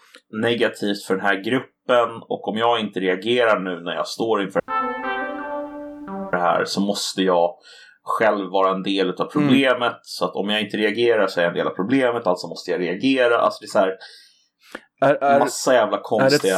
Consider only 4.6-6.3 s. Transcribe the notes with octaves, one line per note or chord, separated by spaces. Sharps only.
C4 A4
B3
C4
C4 G4
D4
D4
G3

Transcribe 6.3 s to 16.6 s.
det här så måste jag själv vara en del av problemet. Så att om jag inte reagerar så är jag en del av problemet, alltså måste jag reagera. Alltså det är så här är, är, massa jävla är det ett konstiga...